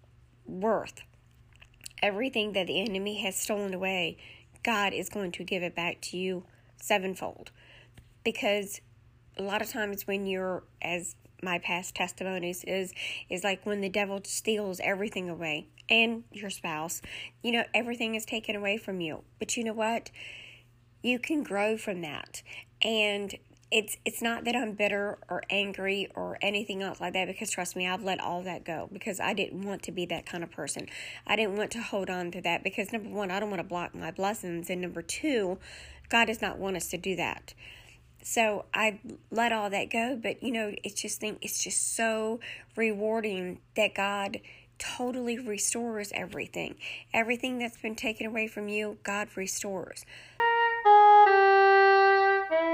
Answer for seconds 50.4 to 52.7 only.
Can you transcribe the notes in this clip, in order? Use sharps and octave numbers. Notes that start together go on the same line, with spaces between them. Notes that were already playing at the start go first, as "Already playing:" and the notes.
Already playing: A#4
G#4
G4
E4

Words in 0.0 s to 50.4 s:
worth. Everything that the enemy has stolen away, God is going to give it back to you sevenfold. Because a lot of times when you're as my past testimonies is is like when the devil steals everything away and your spouse you know everything is taken away from you but you know what you can grow from that and it's it's not that I'm bitter or angry or anything else like that because trust me I've let all that go because I didn't want to be that kind of person. I didn't want to hold on to that because number 1 I don't want to block my blessings and number 2 God does not want us to do that so I let all that go, but you know, it's just think it's just so rewarding that God totally restores everything. Everything that's been taken away from you, God restores.